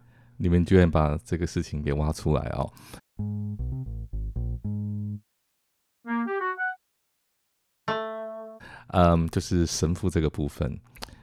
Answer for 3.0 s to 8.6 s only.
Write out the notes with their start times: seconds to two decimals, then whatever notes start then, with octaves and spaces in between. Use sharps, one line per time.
3.19 G#2
3.59 B1
3.72 C3
3.86 A1
4.13 G#1
4.36 A#1
4.64 G#2
6.07 A#3
6.27 G4
6.41 F#4
6.58 F#5
7.88 A3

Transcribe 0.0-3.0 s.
你们居然把这个事情给挖出来哦，